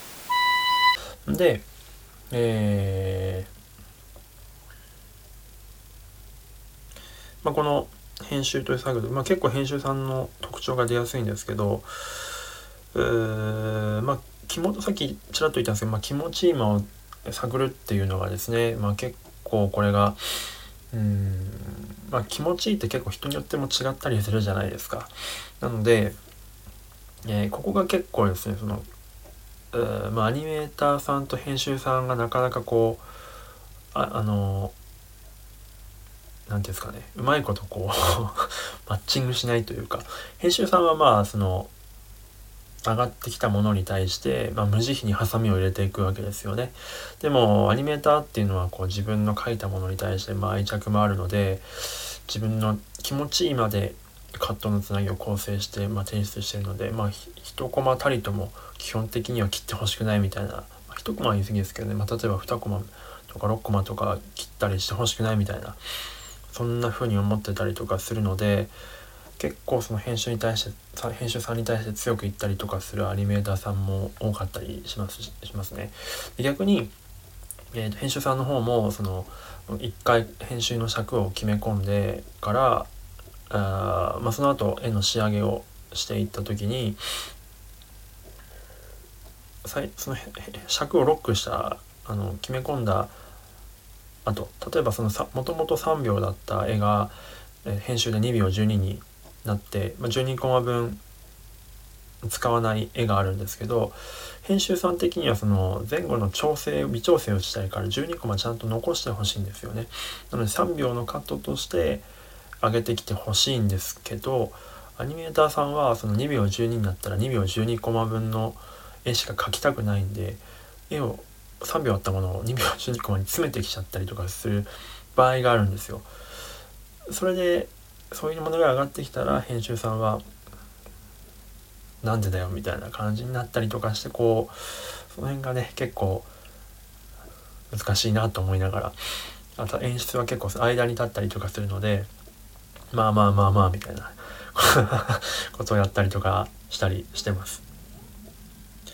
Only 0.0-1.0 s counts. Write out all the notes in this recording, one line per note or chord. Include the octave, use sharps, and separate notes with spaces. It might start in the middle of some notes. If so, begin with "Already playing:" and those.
B5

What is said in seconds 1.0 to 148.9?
で、えー、まあ、この編集という作業で、まあ、結構編集さんの特徴が出やすいんですけど、えー、まあ気もさっきちらっと言ったんですけど、まあ、気持ちいい間を探るっていうのがですね、まあ、結構これがうんまあ気持ちいいって結構人によっても違ったりするじゃないですか。なので、えー、ここが結構ですねその、えー、まあ、アニメーターさんと編集さんがなかなかこうああの何て言うんですかねうまいことこうマッチングしないというか編集さんはまあその上がってきたものに対して、まあ、無慈悲にハサミを入れていくわけですよね。でもアニメーターっていうのはこう自分の書いたものに対してまあ愛着もあるので自分の気持ちいいまで カットのつなぎを構成して、まあ、提出してるので、まあ、1コマたりとも基本的には切ってほしくないみたいな、まあ、1コマは言い過ぎですけどね、まあ、例えば2コマ とか6コマとか切ったりしてほしくないみたいな。そんな風に思ってたりとかするので結構その編集に対して編集さんに対して強く言ったりとかするアニメーターさんも多かったりしますしますね。で逆に、えーと、編集さんの方もその一回編集の尺を決め込んでからあ、まあ、その後絵の仕上げをしていった時にその尺をロックしたあの決め込んだ 後例えばそのもともと3秒だった絵が え編集で2秒12に なって、まあ、12コマ分 使わない絵があるんですけど 編集さん的にはその前後の調整微調整をしたいから12コマちゃんと残してほしいんですよね。なので3秒のカットとして 上げてきてほしいんですけど アニメーターさんはその2秒12になったら2秒12コマ分の 絵しか描きたくないんで絵を 3秒あったものを2秒12コマに詰めてきちゃったりとかする 場合があるんですよ。それでそういうものが上がってきたら編集さんはなんでだよみたいな感じになったりとかしてこうその辺がね結構難しいなと思いながらあと演出は結構間に立ったりとかするのでまあまあまあまあみたいなことをやったりとかしたりしてます。